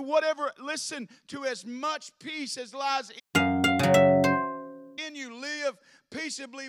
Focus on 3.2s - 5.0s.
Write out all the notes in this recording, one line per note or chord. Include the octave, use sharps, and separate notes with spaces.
F#2 F5
F5
C#3 F#3
E5
C5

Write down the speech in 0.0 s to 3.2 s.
whatever, listen, to as much peace as lies